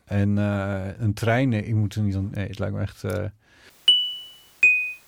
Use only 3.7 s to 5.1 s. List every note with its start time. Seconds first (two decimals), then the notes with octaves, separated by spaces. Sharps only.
3.88 F#7
4.63 D#7